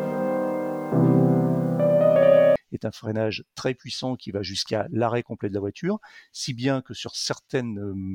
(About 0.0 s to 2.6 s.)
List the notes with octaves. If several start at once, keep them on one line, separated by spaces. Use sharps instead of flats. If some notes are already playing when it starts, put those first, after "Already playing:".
Already playing: D#3 G3 B3 C5
C3 E3 G3 B3
D5
D#5
C#5
D5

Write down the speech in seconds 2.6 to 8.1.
est un freinage très puissant qui va jusqu'à l'arrêt complet de la voiture, si bien que sur certaines euh,